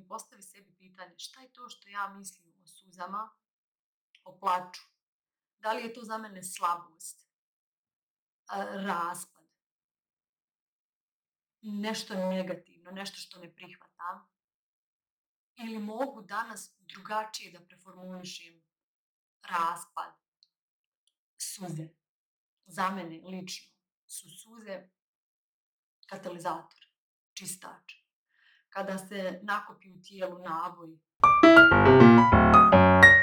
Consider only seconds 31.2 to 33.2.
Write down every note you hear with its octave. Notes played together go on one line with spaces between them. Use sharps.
D6
E4
F6
G1
C3
A#2
B5
D1
D#6
F#2
A#6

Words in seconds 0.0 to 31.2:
i postavi sebi pitanje šta je to što ja mislim o suzama, o plaču. Da li je to za mene slabost, raspad, nešto negativno, nešto što ne prihvatam, ili mogu danas drugačije da preformulišem raspad, suze. Za mene lično su suze katalizator, čistač. Kada se nakopi u tijelu naboj